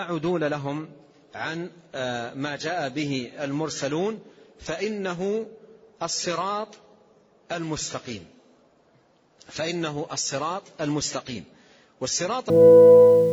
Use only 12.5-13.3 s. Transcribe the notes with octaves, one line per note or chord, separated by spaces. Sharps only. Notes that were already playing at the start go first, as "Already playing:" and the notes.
Already playing: A2 E3 B4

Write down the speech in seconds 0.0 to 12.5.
عدول لهم عن آه، ما جاء به المرسلون فإنه الصراط المستقيم. فإنه الصراط المستقيم. والصراط